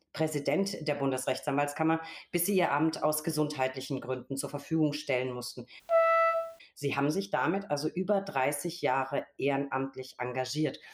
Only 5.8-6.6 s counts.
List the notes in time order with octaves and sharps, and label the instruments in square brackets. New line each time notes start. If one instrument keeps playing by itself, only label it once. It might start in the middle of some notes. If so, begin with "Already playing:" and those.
[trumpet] E5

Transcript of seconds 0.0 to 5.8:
Präsident der Bundesrechtsanwaltskammer, bis sie ihr Amt aus gesundheitlichen Gründen zur Verfügung stellen mussten.